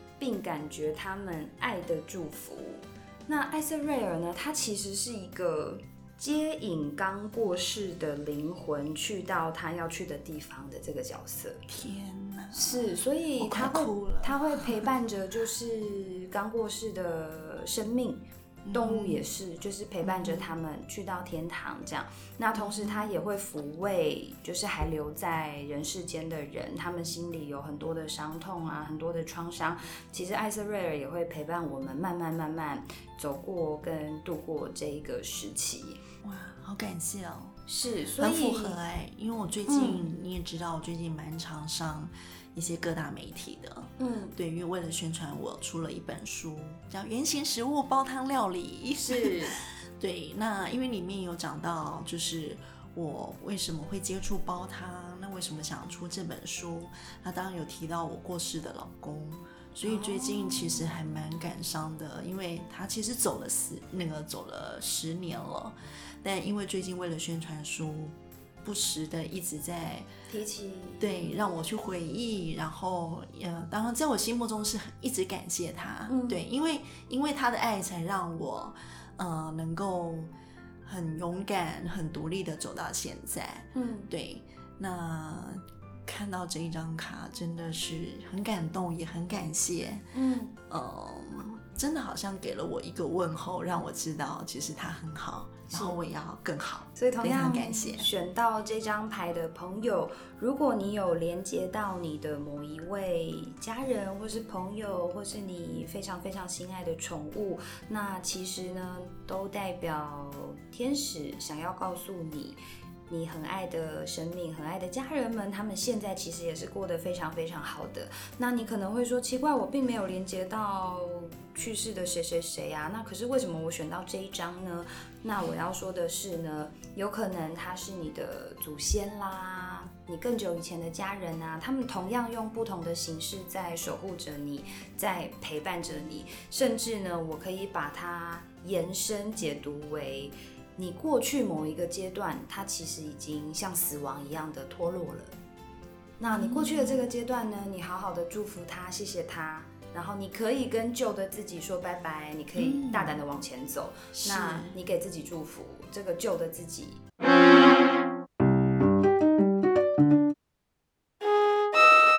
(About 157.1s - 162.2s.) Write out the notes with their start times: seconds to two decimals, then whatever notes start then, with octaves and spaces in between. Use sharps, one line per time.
157.22 F3 C4 C#4 F4
158.40 C2
158.80 G2
159.03 G4
159.21 D#4
159.38 G3
159.63 F#4
159.76 D5
159.98 D3
160.11 D4
161.23 G#4
161.74 D#5 E6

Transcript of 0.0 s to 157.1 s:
并感觉他们爱的祝福。那艾瑟瑞尔呢？他其实是一个接引刚过世的灵魂去到他要去的地方的这个角色。天哪，是，所以他会他会陪伴着就是刚过世的生命，动物也是，就是陪伴着他们去到天堂这样。那同时他也会抚慰，就是还留在人世间的人，他们心里有很多的伤痛啊，很多的创伤。其实艾瑟瑞尔也会陪伴我们，慢慢慢慢走过跟度过这一个时期。哇，好感谢哦！是，所以很符合哎、因为我最近、你也知道，我最近蛮常上一些各大媒体的。嗯，对，因为为了宣传，我出了一本书，叫《原型食物煲汤料理》。是，对，那因为里面有讲到，就是我为什么会接触煲汤，那为什么想出这本书？那当然有提到我过世的老公，所以最近其实还蛮感伤的，因为他其实走了十那个走了十年了，但因为最近为了宣传书，不时的一直在提起，对，让我去回忆，然后呃，当然在我心目中是一直感谢他，嗯。对，因为因为他的爱才让我呃能够很勇敢、很独立的走到现在，嗯，对，那看到这一张卡真的是很感动，也很感谢，嗯，呃，真的好像给了我一个问候，让我知道其实他很好，然后我也要更好，所以同样常感谢。选到这张牌的朋友，如果你有连接到你的某一位家人，或是朋友，或是你非常非常心爱的宠物，那其实呢，都代表天使想要告诉你。你很爱的生命，很爱的家人们，他们现在其实也是过得非常非常好的。那你可能会说，奇怪，我并没有连接到去世的谁谁谁啊，那可是为什么我选到这一张呢？那我要说的是呢，有可能他是你的祖先啦，你更久以前的家人啊，他们同样用不同的形式在守护着你，在陪伴着你，甚至呢，我可以把它延伸解读为。你过去某一个阶段，它其实已经像死亡一样的脱落了。那你过去的这个阶段呢，你好好的祝福他，谢谢他，然后你可以跟旧的自己说拜拜，你可以大胆的往前走。是那你给自己祝福，这个旧的自己，